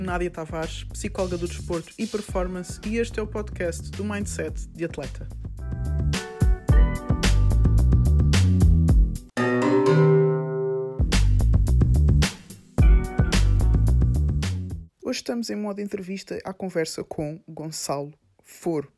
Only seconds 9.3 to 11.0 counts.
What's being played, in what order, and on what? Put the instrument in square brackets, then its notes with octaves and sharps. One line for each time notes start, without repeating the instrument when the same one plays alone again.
[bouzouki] B2 [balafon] B3
[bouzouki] C3 [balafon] D4
[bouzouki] C3 [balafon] D#3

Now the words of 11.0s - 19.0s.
Hoje estamos em modo entrevista à conversa com Gonçalo Foro,